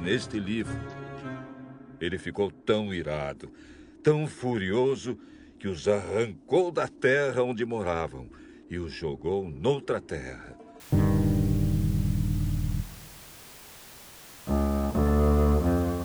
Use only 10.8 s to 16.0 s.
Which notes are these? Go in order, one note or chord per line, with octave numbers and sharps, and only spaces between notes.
D#1 G2 D3 D#3
C#2
D2
F2